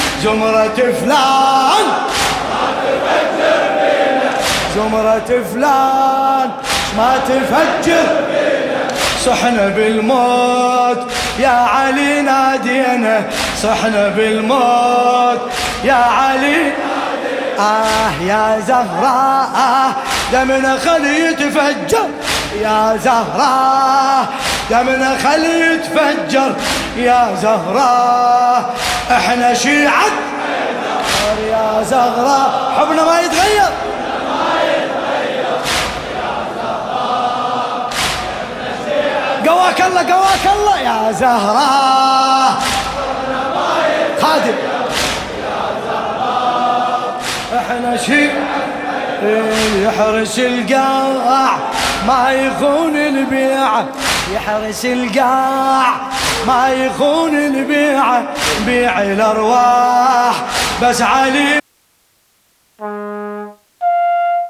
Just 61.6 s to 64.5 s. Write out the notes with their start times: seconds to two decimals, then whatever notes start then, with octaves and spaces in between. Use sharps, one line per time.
62.81 G#3
63.82 F5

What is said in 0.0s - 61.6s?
زمرة فلان زمرة فلان ما تفجر صحنا بالموت يا علي نادينا. صحنا بالموت يا علي آه يا زهراء دمنا خلي يتفجر. يا زهراء دمنا خلي يتفجر. يا زهراء إحنا شيعة. يا زهراء حبنا ما يتغير. قواك الله قواك الله. يا زهراء إحنا شيء يحرس القاع ما يخون البيعة يحرس القاع ما يخون البيعة بيع الأرواح بس علي